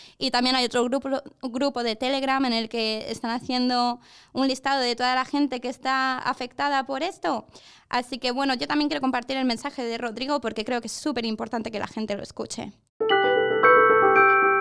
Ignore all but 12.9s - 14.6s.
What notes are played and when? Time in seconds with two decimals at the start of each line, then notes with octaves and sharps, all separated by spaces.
13.00 A4
13.09 G4 F#6 B6 F#7
13.24 B4
13.36 A4
13.50 A4
13.63 B4 C#6 E6 G6 C#7
13.77 A4
13.90 A4
14.02 G4
14.15 G4 E6 G6 D7
14.42 G4